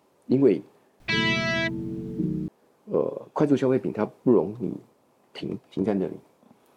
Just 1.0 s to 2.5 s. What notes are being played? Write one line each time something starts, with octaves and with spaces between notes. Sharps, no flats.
F#1 E2 B2 A3 E4
D#2 D#3 F#3 A3